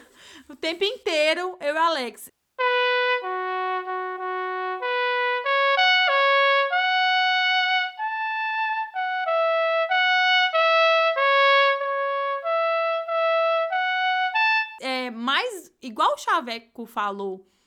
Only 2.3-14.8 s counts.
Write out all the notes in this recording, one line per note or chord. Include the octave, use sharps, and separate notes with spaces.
B4
F#4
F#4
F#4
B4
C#5
F#5
C#5
F#5
A5
F#5
E5
F#5
E5
C#5
C#5
E5
E5
F#5
A5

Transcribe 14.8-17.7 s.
É, mas, igual o Chaveco falou